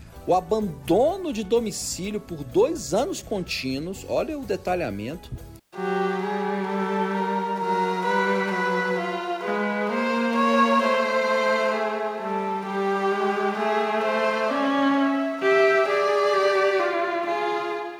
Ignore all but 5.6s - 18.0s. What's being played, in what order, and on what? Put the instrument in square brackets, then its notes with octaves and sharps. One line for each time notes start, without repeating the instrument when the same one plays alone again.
[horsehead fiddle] F#3 [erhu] G4
[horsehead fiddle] G3 [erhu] G#4
[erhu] A4
A#4
[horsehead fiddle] F#3 [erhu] A#4
[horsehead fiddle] G3 [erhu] B4
[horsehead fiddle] F#3 [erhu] B4
[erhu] F4
[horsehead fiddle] G#3 [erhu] B4
[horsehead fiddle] A#3 [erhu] C5
[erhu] C#5
[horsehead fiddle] A3 [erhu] C5
[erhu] G#4
[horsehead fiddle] G3 [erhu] A4
[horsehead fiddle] G3 [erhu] G4
[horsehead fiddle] G#3
[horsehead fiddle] A3 [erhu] G#4
[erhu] C5
[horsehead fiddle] C#4 [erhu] D5
[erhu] E5
[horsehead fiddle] G4 [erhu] E5
[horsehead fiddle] G#4 [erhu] D5
[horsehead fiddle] G4
F4
[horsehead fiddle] F4 [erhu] G#4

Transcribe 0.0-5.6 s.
o abandono de domicílio por dois anos contínuos olha o detalhamento